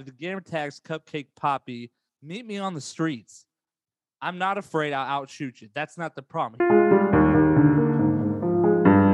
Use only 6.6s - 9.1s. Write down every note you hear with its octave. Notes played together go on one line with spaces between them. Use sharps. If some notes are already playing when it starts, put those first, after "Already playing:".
Already playing: F4
G#3
G3
D#2
D#2
D3
A#3
G#2
G#2
F3
G#3
G2